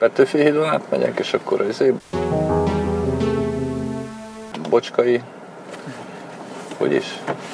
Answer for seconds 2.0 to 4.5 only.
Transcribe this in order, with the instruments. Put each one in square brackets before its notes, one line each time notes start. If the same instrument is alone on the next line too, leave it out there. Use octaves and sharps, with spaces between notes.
[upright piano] E2 [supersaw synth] F#3
[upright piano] D#3
E2
[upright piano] E2 [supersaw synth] G3
[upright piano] E2
C3
[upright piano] E2 [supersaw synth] A3
[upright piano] E2
C3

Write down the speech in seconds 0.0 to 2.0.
Petőfi hídon átmegyek, és akkor az